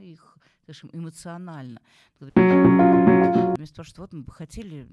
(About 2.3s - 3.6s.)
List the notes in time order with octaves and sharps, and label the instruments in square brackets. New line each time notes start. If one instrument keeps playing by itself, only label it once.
[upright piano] F#3
C#4
F#3
F4
F4
F#3
F4
F#3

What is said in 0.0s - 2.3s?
их, скажем, эмоционально. Когда